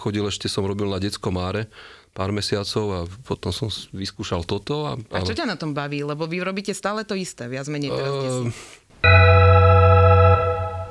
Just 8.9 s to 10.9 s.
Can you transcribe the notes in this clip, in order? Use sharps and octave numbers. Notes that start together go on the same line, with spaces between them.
F#2 B4 E5 G#5 E6